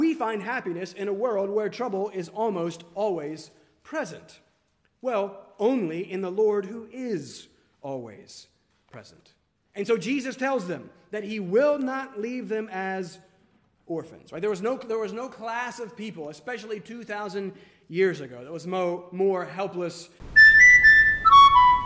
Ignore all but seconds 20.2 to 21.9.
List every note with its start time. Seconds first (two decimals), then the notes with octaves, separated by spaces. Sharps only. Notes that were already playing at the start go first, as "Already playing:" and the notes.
20.36 A6
20.60 B6
20.83 A6
21.25 E6
21.31 C#6
21.55 B5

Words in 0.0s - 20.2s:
we find happiness in a world where trouble is almost always present? Well, only in the Lord who is always present. And so Jesus tells them that he will not leave them as orphans. Right? There, was no, there was no class of people, especially 2,000 years ago, that was mo- more helpless,